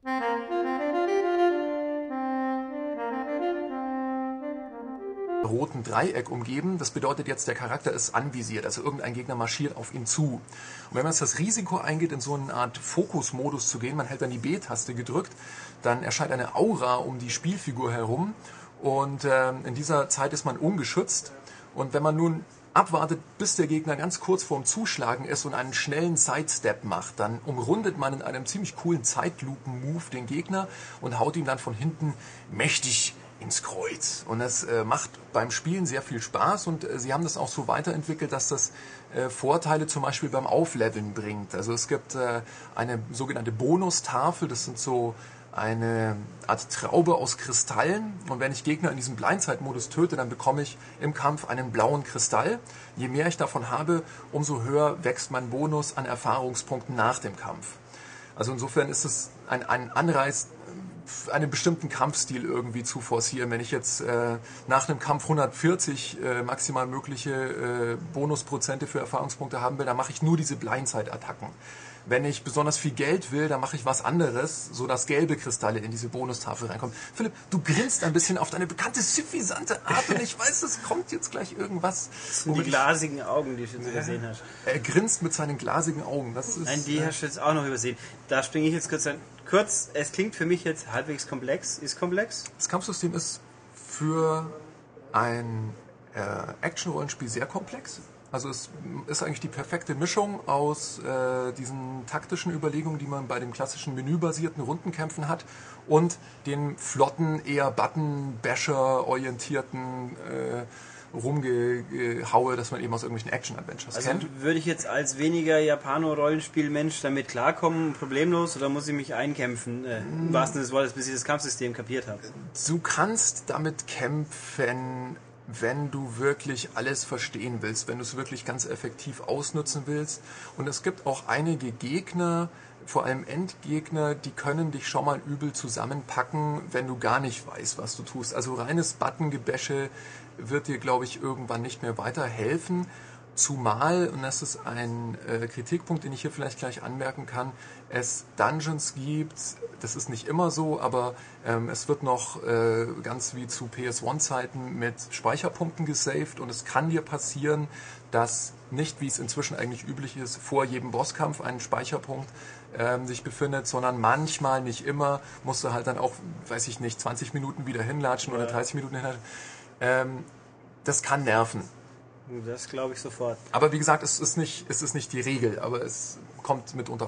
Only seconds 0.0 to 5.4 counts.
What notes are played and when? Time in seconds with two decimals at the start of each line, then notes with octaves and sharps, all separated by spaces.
0.05 C4
0.20 A#3
0.48 F4
0.63 C4
0.78 D4
0.93 F4
1.07 G4
1.22 F4
1.37 F4
1.50 D4
2.09 C4
2.67 D4
2.95 A#3
3.11 C4
3.24 D4
3.39 F4
3.53 D4
3.69 C4
4.40 D4
4.55 C4
4.69 A#3
4.83 C4
4.98 G4
5.13 G4
5.27 F4